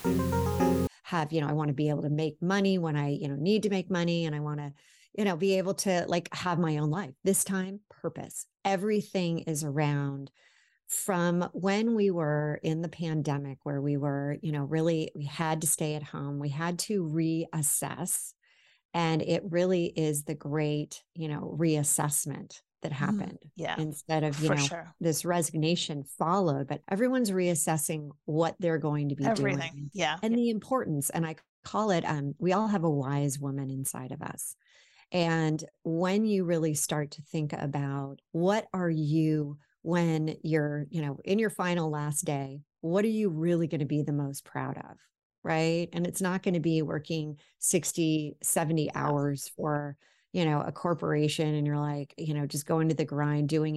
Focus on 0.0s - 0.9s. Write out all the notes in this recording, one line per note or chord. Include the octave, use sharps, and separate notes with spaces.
F2 C3 F#3 A#4
C5
A#4
G#4
F2 C3 F#3 G#4